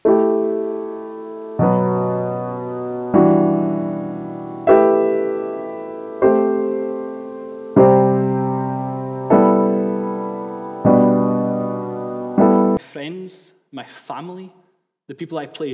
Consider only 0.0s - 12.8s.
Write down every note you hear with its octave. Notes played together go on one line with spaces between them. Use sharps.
A3 E4 G4
B2 F#3 B3
E3 G3 D4 F#4
A3 E4 G4 B4 E5
A3 C4 G4 C5
C3 G3 C4 G4 C5
G3 B3 E4 A4
B2 G3 B3 D4
G3 B3 E4 A4